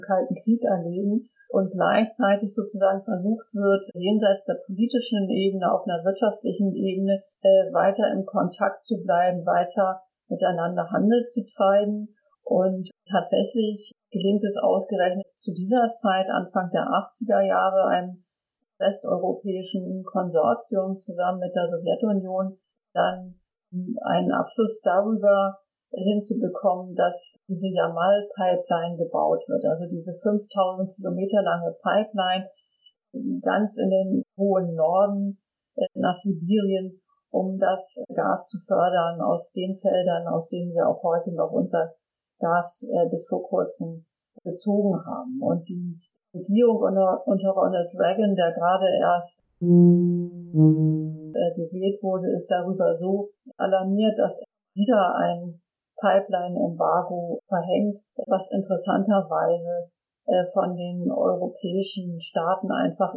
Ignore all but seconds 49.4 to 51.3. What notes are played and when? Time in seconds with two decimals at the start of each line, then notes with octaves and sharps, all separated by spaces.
49.62 F3
50.55 D#3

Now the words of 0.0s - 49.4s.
Kalten Krieg erleben. und gleichzeitig sozusagen versucht wird, jenseits der politischen Ebene, auf einer wirtschaftlichen Ebene äh, weiter im Kontakt zu bleiben, weiter miteinander Handel zu treiben. Und tatsächlich gelingt es ausgerechnet zu dieser Zeit, Anfang der 80er Jahre, einem westeuropäischen Konsortium zusammen mit der Sowjetunion dann einen Abschluss darüber hinzubekommen, dass diese Jamal-Pipeline gebaut wird. Also diese 5000 Kilometer lange Pipeline ganz in den hohen Norden äh, nach Sibirien, um das Gas zu fördern aus den Feldern, aus denen wir auch heute noch unser Gas äh, bis vor kurzem bezogen haben. Und die Regierung unter, unter Ronald Reagan, der gerade erst